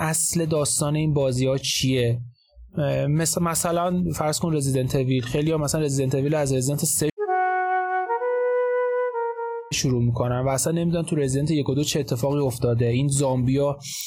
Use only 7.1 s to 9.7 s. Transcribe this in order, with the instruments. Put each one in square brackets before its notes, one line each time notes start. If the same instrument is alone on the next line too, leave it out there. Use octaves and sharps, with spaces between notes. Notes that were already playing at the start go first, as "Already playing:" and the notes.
[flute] G#4
F#4
A#4
B4
A#4
A#4